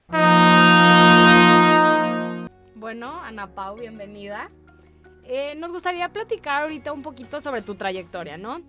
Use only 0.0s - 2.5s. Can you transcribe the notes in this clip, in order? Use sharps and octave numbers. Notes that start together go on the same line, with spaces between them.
F3 A#3 D#4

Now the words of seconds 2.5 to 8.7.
Bueno, Ana Pau, bienvenida. Eh, nos gustaría platicar ahorita un poquito sobre tu trayectoria, ¿no?